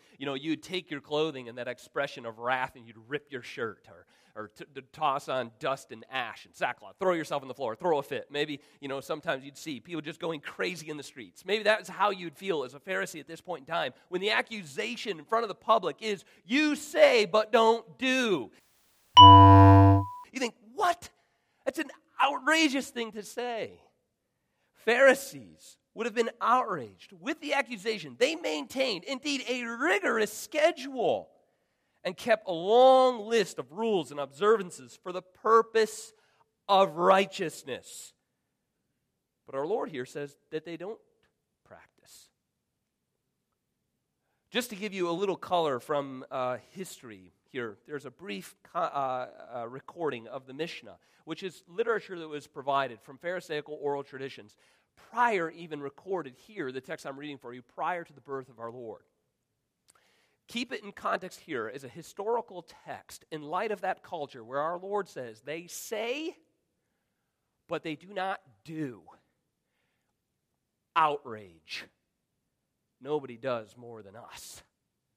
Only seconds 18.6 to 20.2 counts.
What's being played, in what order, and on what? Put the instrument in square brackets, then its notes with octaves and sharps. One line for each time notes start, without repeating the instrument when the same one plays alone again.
[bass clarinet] G2 [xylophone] B5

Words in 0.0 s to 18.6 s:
You know, you'd take your clothing and that expression of wrath and you'd rip your shirt or, or t- to toss on dust and ash and sackcloth, throw yourself on the floor, throw a fit. Maybe, you know, sometimes you'd see people just going crazy in the streets. Maybe that's how you'd feel as a Pharisee at this point in time when the accusation in front of the public is, you say but don't do.